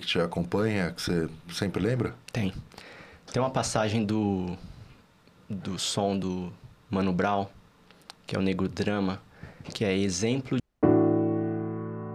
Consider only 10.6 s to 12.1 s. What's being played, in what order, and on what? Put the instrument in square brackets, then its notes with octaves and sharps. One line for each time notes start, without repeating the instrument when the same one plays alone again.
[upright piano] A2 E3 D4 F#4